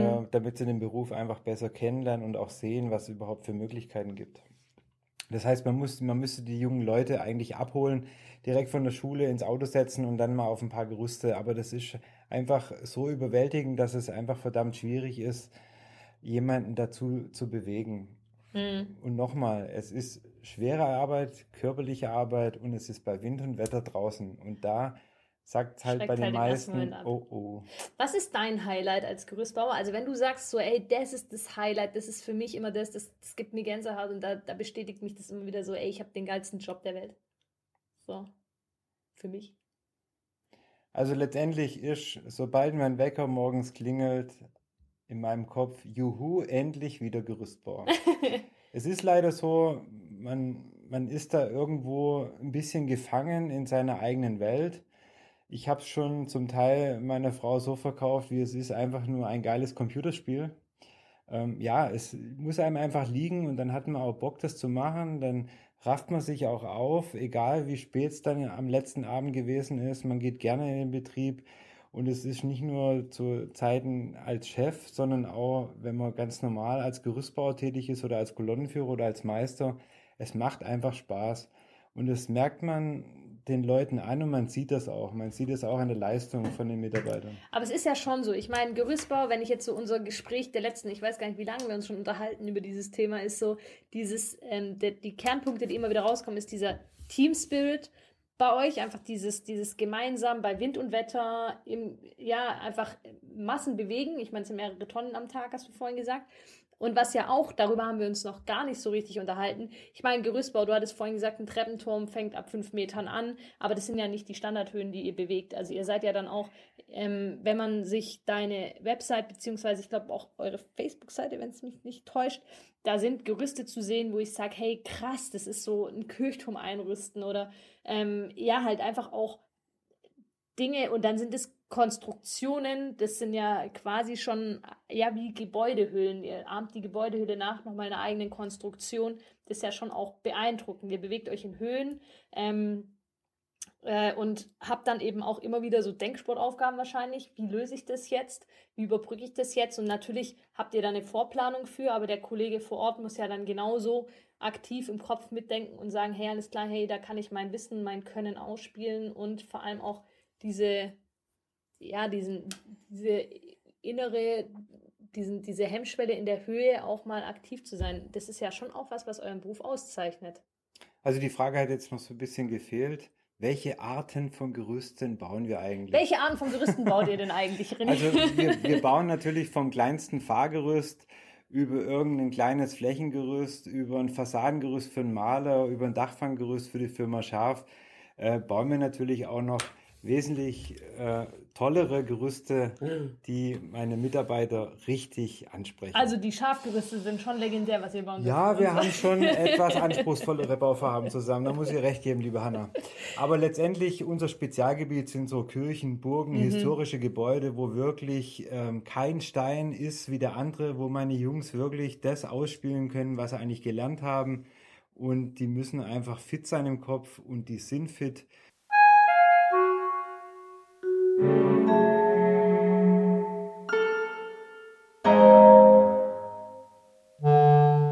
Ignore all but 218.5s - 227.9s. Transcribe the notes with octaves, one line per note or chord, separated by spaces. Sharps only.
G#5
F5
F#4
F#4
C#3 G3 A3
F#3 G#4 E5 A5
A4 F6
F2 G#2 E4 C5 D#5 A#5
D3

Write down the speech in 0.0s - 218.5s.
äh, damit sie den Beruf einfach besser kennenlernen und auch sehen, was es überhaupt für Möglichkeiten gibt. Das heißt, man muss, man müsste die jungen Leute eigentlich abholen, direkt von der Schule ins Auto setzen und dann mal auf ein paar Gerüste. Aber das ist einfach so überwältigend, dass es einfach verdammt schwierig ist, jemanden dazu zu bewegen. Mhm. Und nochmal, es ist schwere Arbeit, körperliche Arbeit und es ist bei Wind und Wetter draußen. Und da sagt halt bei den halt meisten, oh oh. Was ist dein Highlight als Gerüstbauer? Also wenn du sagst so, ey, das ist das Highlight, das ist für mich immer das, das, das gibt mir Gänsehaut und da, da bestätigt mich das immer wieder so, ey, ich habe den geilsten Job der Welt. So, für mich. Also letztendlich ist, sobald mein Wecker morgens klingelt, in meinem Kopf, juhu, endlich wieder Gerüstbauer. es ist leider so, man, man ist da irgendwo ein bisschen gefangen in seiner eigenen Welt. Ich habe es schon zum Teil meiner Frau so verkauft, wie es ist einfach nur ein geiles Computerspiel. Ähm, ja, es muss einem einfach liegen und dann hat man auch Bock, das zu machen. Dann rafft man sich auch auf, egal wie spät es dann am letzten Abend gewesen ist. Man geht gerne in den Betrieb. Und es ist nicht nur zu Zeiten als Chef, sondern auch, wenn man ganz normal als Gerüstbauer tätig ist oder als Kolonnenführer oder als Meister. Es macht einfach Spaß. Und das merkt man den Leuten an und man sieht das auch. Man sieht es auch an der Leistung von den Mitarbeitern. Aber es ist ja schon so. Ich meine, Gerüstbau, wenn ich jetzt so unser Gespräch der letzten, ich weiß gar nicht, wie lange wir uns schon unterhalten über dieses Thema, ist so dieses, ähm, der, die Kernpunkte, die immer wieder rauskommen, ist dieser Team Spirit bei euch einfach dieses, dieses gemeinsam bei Wind und Wetter im, ja, einfach Massen bewegen. Ich meine, es sind mehrere Tonnen am Tag, hast du vorhin gesagt. Und was ja auch, darüber haben wir uns noch gar nicht so richtig unterhalten. Ich meine, Gerüstbau, du hattest vorhin gesagt, ein Treppenturm fängt ab fünf Metern an, aber das sind ja nicht die Standardhöhen, die ihr bewegt. Also ihr seid ja dann auch, ähm, wenn man sich deine Website, beziehungsweise ich glaube auch eure Facebook-Seite, wenn es mich nicht täuscht, da sind Gerüste zu sehen, wo ich sage, hey, krass, das ist so ein Kirchturm einrüsten oder ähm, ja, halt einfach auch Dinge und dann sind es Konstruktionen, das sind ja quasi schon, ja, wie Gebäudehüllen. Ihr ahmt die Gebäudehülle nach, nochmal eine eigene Konstruktion. Das ist ja schon auch beeindruckend. Ihr bewegt euch in Höhen ähm, äh, und habt dann eben auch immer wieder so Denksportaufgaben wahrscheinlich. Wie löse ich das jetzt? Wie überbrücke ich das jetzt? Und natürlich habt ihr da eine Vorplanung für, aber der Kollege vor Ort muss ja dann genauso aktiv im Kopf mitdenken und sagen, hey, alles klar, hey, da kann ich mein Wissen, mein Können ausspielen und vor allem auch diese ja, diesen, diese innere, diesen, diese Hemmschwelle in der Höhe auch mal aktiv zu sein. Das ist ja schon auch was, was euren Beruf auszeichnet. Also die Frage hat jetzt noch so ein bisschen gefehlt. Welche Arten von Gerüsten bauen wir eigentlich? Welche Arten von Gerüsten baut ihr denn eigentlich, René? Also wir, wir bauen natürlich vom kleinsten Fahrgerüst über irgendein kleines Flächengerüst, über ein Fassadengerüst für einen Maler, über ein Dachfanggerüst für die Firma Scharf, äh, bauen wir natürlich auch noch wesentlich äh, tollere Gerüste, die meine Mitarbeiter richtig ansprechen. Also die Schafgerüste sind schon legendär, was ihr bauen Ja, wir haben schon etwas anspruchsvollere Bauvorhaben zusammen. Da muss ich recht geben, liebe Hanna. Aber letztendlich unser Spezialgebiet sind so Kirchen, Burgen, mhm. historische Gebäude, wo wirklich ähm, kein Stein ist wie der andere, wo meine Jungs wirklich das ausspielen können, was sie eigentlich gelernt haben. Und die müssen einfach fit sein im Kopf und die sind fit